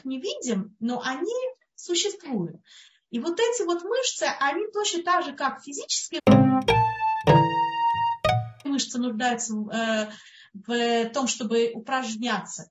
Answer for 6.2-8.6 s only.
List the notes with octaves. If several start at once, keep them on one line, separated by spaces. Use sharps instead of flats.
G#2 C#3 C4
A#4 G5 A5
D3 E3 A#5
D#5 F#5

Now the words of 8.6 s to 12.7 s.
мышцы нуждаются в, э, в том, чтобы упражняться